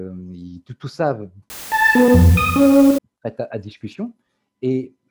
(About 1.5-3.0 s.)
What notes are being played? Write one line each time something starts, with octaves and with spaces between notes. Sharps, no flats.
A5
B3
F2
D#6
C#4